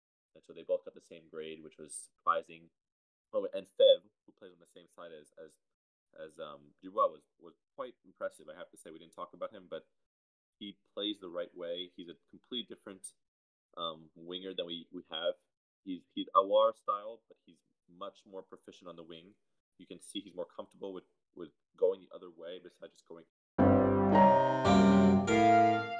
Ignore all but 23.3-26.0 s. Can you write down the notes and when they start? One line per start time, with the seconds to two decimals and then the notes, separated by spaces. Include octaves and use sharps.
23.58 G1 G3 C4
24.12 C3 D#4 C#5 A#5
24.65 F#2 G3 A#3 D6
25.28 A2 A#4 F5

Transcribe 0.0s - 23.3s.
and so they both got the same grade, which was surprising. Oh, and Faivre, who plays on the same side as as as um, Dubois, was was quite impressive. I have to say, we didn't talk about him, but he plays the right way. He's a completely different um, winger than we we have. He's he's Aouar style, but he's much more proficient on the wing. You can see he's more comfortable with with going the other way besides just going